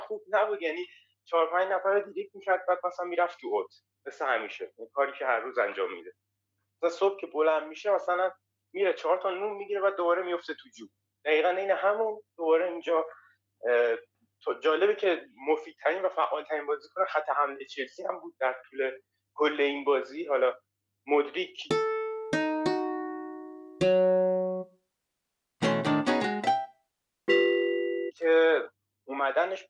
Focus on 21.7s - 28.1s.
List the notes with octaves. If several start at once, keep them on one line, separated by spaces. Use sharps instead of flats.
A4
D#4
F#4
F#3
B2 E3 A3 C#4 A#4 C6
A2 D#3 D4
B3 C#4 D#4 F#4 G#4
G#3 F#4
E5 G5
F4 G4 B4 B6 F7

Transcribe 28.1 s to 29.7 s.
که اومدنش